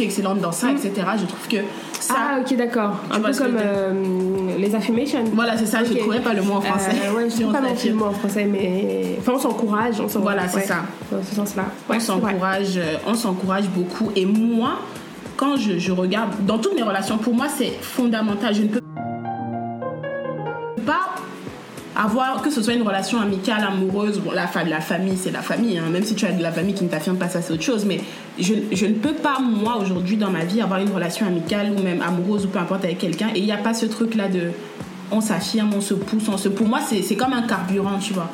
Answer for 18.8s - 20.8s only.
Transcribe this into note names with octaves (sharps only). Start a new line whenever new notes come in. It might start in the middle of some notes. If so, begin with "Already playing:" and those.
Already playing: D#3
A#2 F5
G5
A#2
F5
D#3 C5
C#5
D#3 C5
G#4
A#4